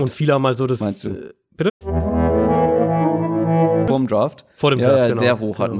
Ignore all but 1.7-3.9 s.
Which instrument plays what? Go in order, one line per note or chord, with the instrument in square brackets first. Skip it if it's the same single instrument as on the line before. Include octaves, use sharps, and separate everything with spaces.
[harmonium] E2 G3
E2 G#3
A2
E3
A#3
A2
A#3
E3
A2 D#4
A2 E4
E3
A2 E4